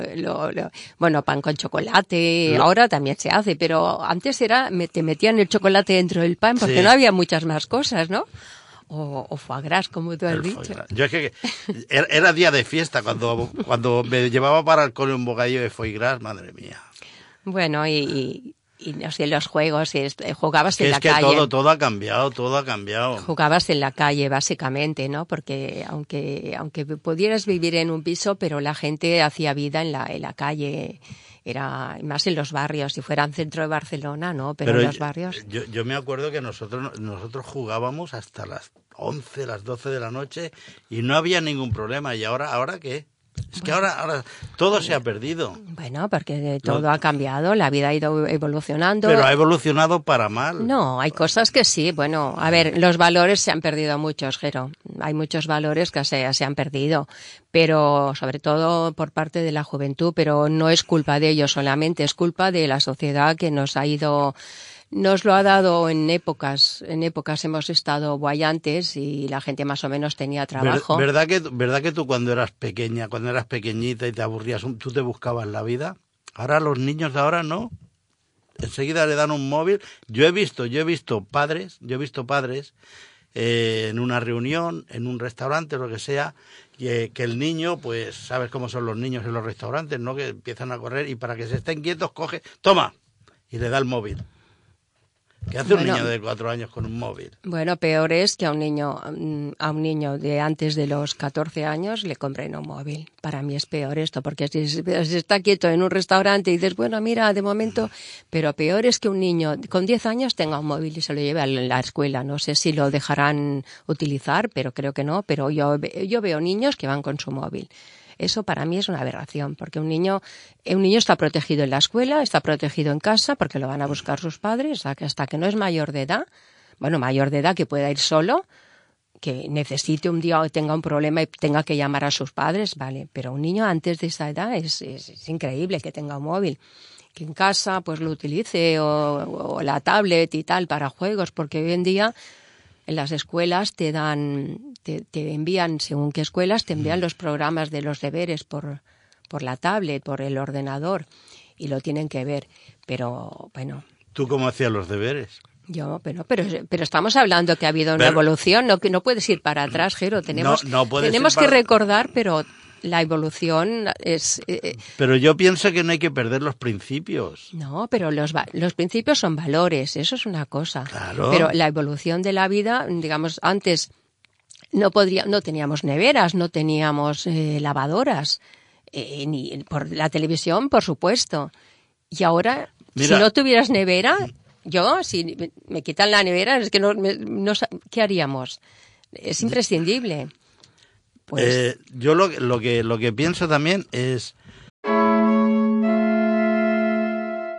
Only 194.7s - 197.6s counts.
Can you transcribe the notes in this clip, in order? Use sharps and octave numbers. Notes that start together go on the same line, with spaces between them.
A3 E4 G#4 C#5
C#5
F4 E5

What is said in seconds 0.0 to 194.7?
lo, lo- bueno, pan con chocolate, ahora también se hace, pero antes era, me- te metían el chocolate dentro del pan porque no había muchas más cosas, ¿no? O, o foie gras, como tú has El dicho. Yo es que era, era día de fiesta cuando, cuando me llevaba para el cole un bocadillo de foie gras, madre mía. Bueno, y, y, no sé, los juegos, y est- jugabas en es la que calle. todo, todo ha cambiado, todo ha cambiado. Jugabas en la calle, básicamente, ¿no? Porque aunque, aunque pudieras vivir en un piso, pero la gente hacía vida en la, en la calle. Era más en los barrios. Si fuera en centro de Barcelona, no, pero, en los barrios. Yo, yo me acuerdo que nosotros, nosotros jugábamos hasta las 11, las 12 de la noche y no había ningún problema. ¿Y ahora, ahora qué? Es que ahora, ahora todo se ha perdido. Bueno, porque todo No. ha cambiado, la vida ha ido evolucionando. Pero ha evolucionado para mal. No, hay cosas que sí. Bueno, a ver, los valores se han perdido muchos, Jero. Hay muchos valores que se, se han perdido, pero sobre todo por parte de la juventud, pero no es culpa de ellos solamente, es culpa de la sociedad que nos ha ido, nos lo ha dado en épocas, en épocas hemos estado guayantes y la gente más o menos tenía Ver- trabajo. ¿Verdad que, ¿Verdad que tú cuando eras pequeña, cuando eras pequeñita y te aburrías, tú te buscabas la vida? Ahora los niños de ahora no. Enseguida le dan un móvil. Yo he visto, yo he visto padres, yo he visto padres eh, en una reunión, en un restaurante, lo que sea, y, eh, que el niño, pues, sabes cómo son los niños en los restaurantes, ¿no? Que empiezan a correr y para que se estén quietos coge, toma, y le da el móvil. ¿Qué hace un Bueno. niño de cuatro años con un móvil? Bueno, peor es que a un niño, a un niño de antes de los 14 años le compren un móvil. Para mí es peor esto, porque si, si está quieto en un restaurante y dices, bueno, mira, de momento, pero peor es que un niño con 10 años tenga un móvil y se lo lleve a la escuela. No sé si lo dejarán utilizar, pero creo que no. Pero yo, yo veo niños que van con su móvil. Eso para mí es una aberración, porque un niño, eh, un niño está protegido en la escuela, está protegido en casa, porque lo van a buscar sus padres, hasta que, no es mayor de edad, bueno, mayor de edad que pueda ir solo, que necesite un día o tenga un problema y tenga que llamar a sus padres, vale, pero un niño antes de esa edad es, es, es increíble que tenga un móvil. Que en casa pues lo utilice o, o la tablet y tal para juegos, porque hoy en día en las escuelas te dan, te, te envían, según qué escuelas, te envían los programas de los deberes por, por la tablet, por el ordenador, y lo tienen que ver. Pero, bueno, ¿Tú cómo hacías los deberes? yo, pero, pero, pero estamos hablando que ha habido una evolución, no, que no puedes ir para atrás, Jero. Tenemos, no tenemos que para- recordar, pero la evolución es, eh, eh, Pero yo pienso que no hay que perder los principios. No, pero los, los principios son valores, eso es una cosa. Claro. Pero la evolución de la vida, digamos, antes no podría, no teníamos neveras, no teníamos eh, lavadoras, eh, ni por la televisión, por supuesto. Y ahora, Mira. si no tuvieras nevera, yo, si me- quitan la nevera, es que no, me- no ¿qué haríamos? Es imprescindible. Pues, Eh, yo lo, lo que lo que pienso también es